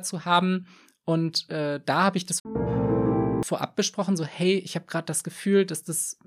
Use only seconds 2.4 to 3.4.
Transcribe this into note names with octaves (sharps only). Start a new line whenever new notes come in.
A3
C2 A#2 F3 A#3
A3 C4
C4 E4
E4 G4